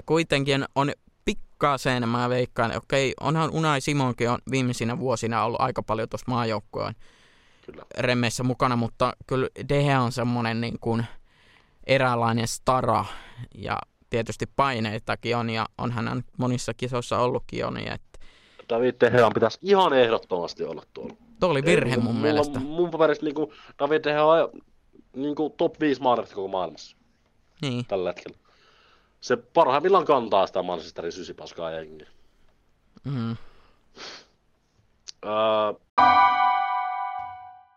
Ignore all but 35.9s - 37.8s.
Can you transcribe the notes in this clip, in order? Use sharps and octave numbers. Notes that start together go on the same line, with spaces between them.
F#5 G5 B5 D6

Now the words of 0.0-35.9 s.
kuitenkin on pikkaaseen, mä veikkaan, okei, onhan Unai Simonkin on viimeisinä vuosina ollut aika paljon tuossa maajoukkojen Kyllä. remmeissä mukana, mutta kyllä Dehe on semmoinen niin kuin eräänlainen stara ja tietysti paineitakin on ja onhan hän monissa kisoissa ollutkin jo, niin että David Dehan pitäisi ihan ehdottomasti olla tuolla. Tuo oli virhe Ei, mun mulla- mielestä. Mun paperissa niinku David Dehan on niinku top 5 maalivahti koko maailmassa Niin, tällä hetkellä. Se parhaimmillaan kantaa sitä Manchesterin sysipaskaa jengiä. mm, Öö,